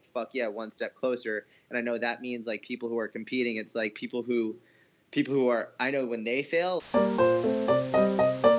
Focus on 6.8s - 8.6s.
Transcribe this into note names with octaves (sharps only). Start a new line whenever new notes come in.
G3 A#3 D5
A#2 C5
A3 C4
C3 D5
G3 C4 D#5
C3 D#5
A#3 D5